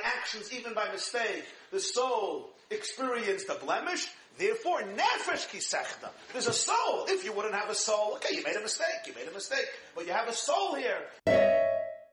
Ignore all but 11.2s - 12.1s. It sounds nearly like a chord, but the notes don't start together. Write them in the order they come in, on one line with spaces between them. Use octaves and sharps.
E5 C#5 D#5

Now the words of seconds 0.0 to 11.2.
actions, even by mistake, the soul experienced a blemish, Therefore, nefesh kisechta. There's a soul. If you wouldn't have a soul, okay, you made a mistake. You made a mistake. But you have a soul here,